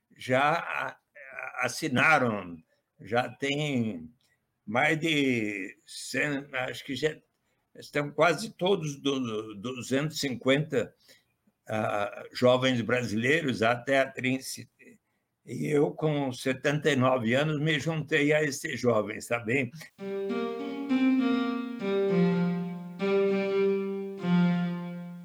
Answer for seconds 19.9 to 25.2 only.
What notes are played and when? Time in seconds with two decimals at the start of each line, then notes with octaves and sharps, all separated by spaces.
19.99 G3
20.29 A#3
20.59 C#4
20.90 C4
21.19 A#3
21.80 G3
22.09 F3
23.00 G3
23.29 G3
24.19 F3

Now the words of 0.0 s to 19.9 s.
já assinaram, já tem mais de 100, acho que já estão quase todos do, 250 uh, jovens brasileiros até a e eu, com 79 anos, me juntei a esses jovens, tá bem?